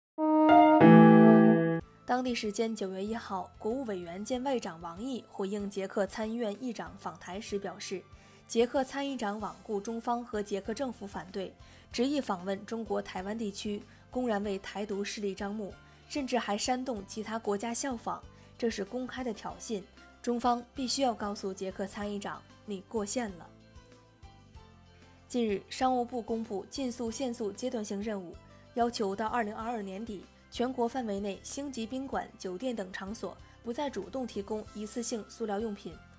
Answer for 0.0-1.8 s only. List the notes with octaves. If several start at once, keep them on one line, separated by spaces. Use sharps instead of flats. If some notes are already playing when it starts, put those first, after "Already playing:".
D#4
F5
E3 A3 G4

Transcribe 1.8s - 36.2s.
当地时间九月一号，国务委员兼外长王毅回应捷克参议院议长访台时表示，捷克参议长罔顾中方和捷克政府反对，执意访问中国台湾地区，公然为台独势力张目，甚至还煽动其他国家效仿，这是公开的挑衅。中方必须要告诉捷克参议长，你过线了。近日，商务部公布禁塑限速阶段性任务。要求到二零二二年底，全国范围内星级宾馆、酒店等场所不再主动提供一次性塑料用品；